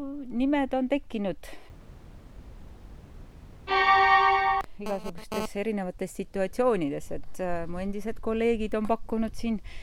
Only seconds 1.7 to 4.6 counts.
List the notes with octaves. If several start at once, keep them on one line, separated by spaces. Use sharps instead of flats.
G4 A#5 C#6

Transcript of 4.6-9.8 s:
igasugustes erinevates situatsioonides, et äh, mu endised kolleegid on pakkunud siin,